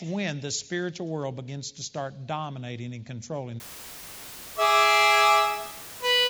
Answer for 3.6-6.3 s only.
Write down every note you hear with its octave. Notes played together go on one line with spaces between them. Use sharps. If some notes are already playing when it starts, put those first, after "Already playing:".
G#4 E5 D6
B4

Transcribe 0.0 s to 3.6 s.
when the spiritual world begins to start dominating and controlling